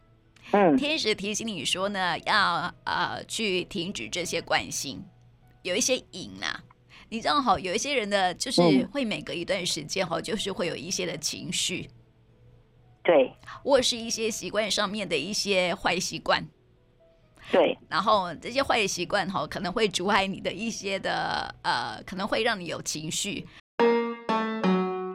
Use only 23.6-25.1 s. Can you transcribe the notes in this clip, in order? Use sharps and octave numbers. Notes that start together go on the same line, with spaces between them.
A#3
A3
F#3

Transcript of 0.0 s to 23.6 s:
嗯，天使提醒你说呢，要呃去停止这些惯性，有一些瘾呐、啊。你知道哈，有一些人的就是会每隔一段时间哈，就是会有一些的情绪，对，或是一些习惯上面的一些坏习惯，对，然后这些坏习惯哈，可能会阻碍你的一些的呃，可能会让你有情绪，